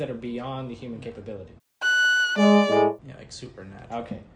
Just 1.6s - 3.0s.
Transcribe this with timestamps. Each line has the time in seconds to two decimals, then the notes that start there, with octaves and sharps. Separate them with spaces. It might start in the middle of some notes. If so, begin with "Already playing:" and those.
1.82 F#6
2.37 G#3 D5
2.68 A2 G#3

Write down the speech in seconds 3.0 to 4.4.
yeah, like supernatural. Okay,